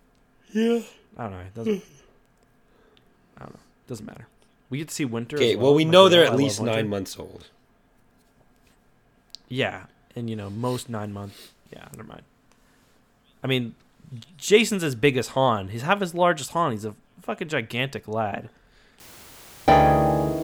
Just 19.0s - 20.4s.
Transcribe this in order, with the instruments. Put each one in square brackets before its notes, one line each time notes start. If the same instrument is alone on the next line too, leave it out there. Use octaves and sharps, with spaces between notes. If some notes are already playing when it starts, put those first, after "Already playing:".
[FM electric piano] D2 A3 G#4 [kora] D#3 E3 C#4 [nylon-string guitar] D5 G5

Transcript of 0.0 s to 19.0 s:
Yeah. I don't know. It doesn't. I don't know. Doesn't matter. We get to see Winter. Okay. Well, we know they're at least nine months old. Yeah, and you know most nine months. Yeah, never mind. I mean, Jacen's as big as Han. He's half as large as Han. He's a fucking gigantic lad.